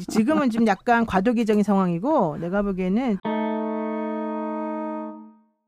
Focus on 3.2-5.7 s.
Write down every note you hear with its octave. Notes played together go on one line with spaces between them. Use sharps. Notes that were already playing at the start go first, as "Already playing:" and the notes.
A3 D#4